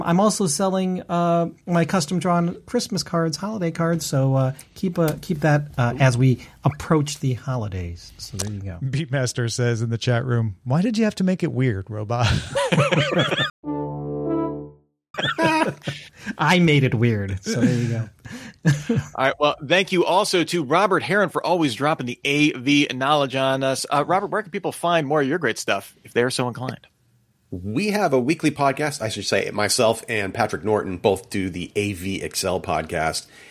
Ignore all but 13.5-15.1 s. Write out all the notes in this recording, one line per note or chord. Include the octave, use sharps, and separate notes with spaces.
D2 D3 D4
E4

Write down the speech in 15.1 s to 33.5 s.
I made it weird. So there you go. All right. Well, thank you also to Robert Heron for always dropping the AV knowledge on us. Uh, Robert, where can people find more of your great stuff if they're so inclined? We have a weekly podcast. I should say myself and Patrick Norton both do the AV Excel podcast.